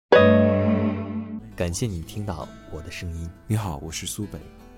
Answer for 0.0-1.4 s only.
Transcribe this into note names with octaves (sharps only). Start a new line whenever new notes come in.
G2 A3 B4 C#5 D#5